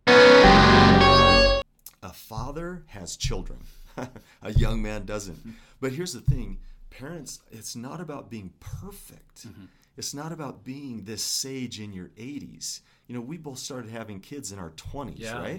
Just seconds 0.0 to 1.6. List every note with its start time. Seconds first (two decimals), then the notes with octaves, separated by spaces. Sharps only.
0.08 B3 C#4 D#4
0.44 F#1 F#3 G#3 G4
1.01 C#5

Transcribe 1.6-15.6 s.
a father has children, a young man doesn't. But here's the thing parents, it's not about being perfect. Mm-hmm. It's not about being this sage in your 80s. You know, we both started having kids in our 20s, yeah, right?